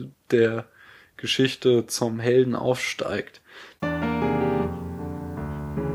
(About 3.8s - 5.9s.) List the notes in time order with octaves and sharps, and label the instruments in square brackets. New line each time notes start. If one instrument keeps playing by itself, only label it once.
[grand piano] E2 D4 D5
A#3 A#4
C3 D#3 G#4
G4
F2
D3
D2
C#3 E3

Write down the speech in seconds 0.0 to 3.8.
der Geschichte zum Helden aufsteigt.